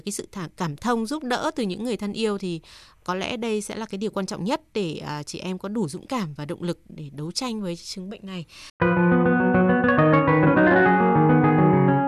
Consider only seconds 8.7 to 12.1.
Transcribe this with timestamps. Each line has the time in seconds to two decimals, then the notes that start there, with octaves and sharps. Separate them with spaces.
8.81 F3 B4
8.97 F3
9.12 B3
9.26 B3
9.40 F#3
9.54 F#3
9.69 B3
9.84 B3 C#5
9.98 D#3 D#5
10.13 C#4 C#5
10.27 D#3 B4
10.43 F#3
10.47 C#4
10.56 F#3 D#4
10.67 F4
10.71 C#4 F#4
10.86 F#3 G#4
11.00 A#3
11.15 D#3
11.29 B3
11.43 D#3 G#4
11.58 F#3
11.73 C#3
11.88 C#4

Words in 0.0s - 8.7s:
cái sự thả, cảm thông giúp đỡ từ những người thân yêu thì có lẽ đây sẽ là cái điều quan trọng nhất để à, chị em có đủ dũng cảm và động lực để đấu tranh với chứng bệnh này.